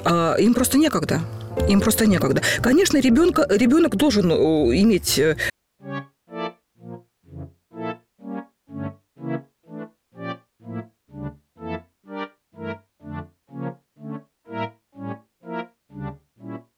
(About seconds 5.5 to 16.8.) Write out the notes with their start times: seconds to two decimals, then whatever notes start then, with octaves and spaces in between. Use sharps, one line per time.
5.82 C#3 G3 C#4 G4 C#5
6.29 F3 A#3 E4 A4 D5
6.78 A#2 F3 A#3
7.25 F2 C#3 E3
7.73 A#2 F3 A#3 E4 A4
8.21 G3 A#3 C#4
8.69 G2 D3 A3 C#4
9.18 C#3 E3 A#3 C#4 E4
9.66 E3 A3 D4
10.14 A#2 F3 C#4 G4 D5
10.62 A2 F3 A#3 E4
11.10 D2 C#3 G3 D4
11.58 F2 E3 A#3 E4 A4
12.06 G3 D4 G4 A#4 D5
12.54 G2 E3 A3 E4 A#4
13.02 F2 D3 A3 D4
13.50 C#3 F3 A#3 C#4
13.98 D3 A3 C#4
14.47 A2 G3 A#3 E4 A#4
14.95 A2 G3 C#4
15.43 F3 A#3 E4 A#4
15.91 D2 C#3 G3 D4
16.38 A#2 G3 C#4 E4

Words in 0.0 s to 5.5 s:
А им просто некогда. Им просто некогда. Конечно, ребенка, ребенок должен э, иметь э,